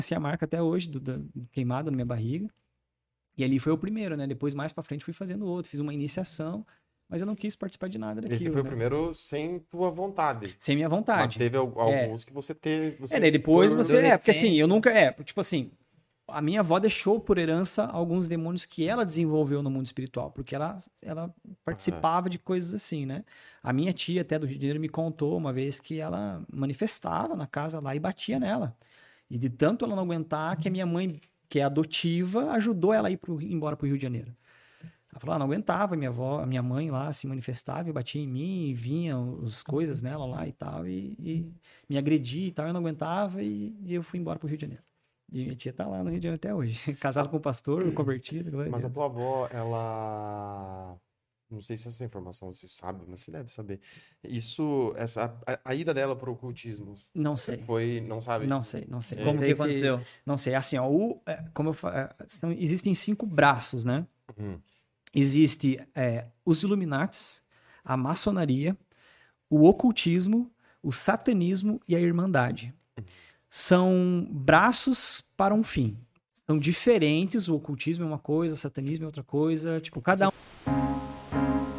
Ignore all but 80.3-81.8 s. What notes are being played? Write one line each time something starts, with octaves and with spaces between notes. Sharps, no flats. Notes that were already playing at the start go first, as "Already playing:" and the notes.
C#2 C#3 G#3 C4
C#2 C#3 G#3 C4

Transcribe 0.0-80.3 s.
assim, a marca até hoje, do, da- queimada na minha barriga. E ali foi o primeiro, né? Depois, mais pra frente, fui fazendo outro. Fiz uma iniciação, mas eu não quis participar de nada daquilo, Esse foi o né? primeiro sem tua vontade. Sem minha Mas vontade. teve al- alguns que você teve. Você É, daí depois você. É, porque assim, eu nunca. É, tipo assim. A minha avó deixou por herança alguns demônios que ela desenvolveu no mundo espiritual, porque ela, ela participava de coisas assim, né? A minha tia, até do Rio de Janeiro, me contou uma vez que ela manifestava na casa lá e batia nela. E de tanto ela não aguentar, que a minha mãe, que é adotiva, ajudou ela a ir pro, embora pro Rio de Janeiro. Ela falou, ah, não aguentava, minha avó, minha mãe lá se manifestava e batia em mim, e vinha as coisas nela lá e tal, e, e me agredia e tal, eu não aguentava e, e eu fui embora pro Rio de Janeiro. E minha tia tá lá no Rio de Janeiro até hoje, casada com um pastor, a Mas a tua avó, ela. Não sei se essa informação você sabe, mas você deve saber. Isso, essa, a, a ida dela pro ocultismo Não sei, foi, não sabe? não sei, não sei. Como Não que aconteceu? Não sei, assim, ó, o, é, como eu fa- é, existem cinco braços, né? Uhum. Existe é, os Illuminates, a maçonaria, o ocultismo, o satanismo e a irmandade. São braços para um fim. São diferentes, o ocultismo é uma coisa, o satanismo é outra coisa, tipo, cada